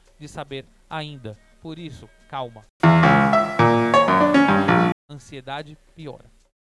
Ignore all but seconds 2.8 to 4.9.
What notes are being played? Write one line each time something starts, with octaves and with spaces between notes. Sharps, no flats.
E2
C#2
E5
A#2
C#5
F#2
D4
C#4
G2
A#1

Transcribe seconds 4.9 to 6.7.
Ansiedade piora.